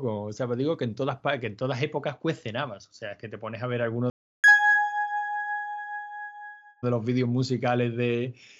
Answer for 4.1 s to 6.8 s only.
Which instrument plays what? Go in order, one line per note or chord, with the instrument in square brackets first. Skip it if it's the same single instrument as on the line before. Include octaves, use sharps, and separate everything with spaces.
[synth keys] G#5 G#6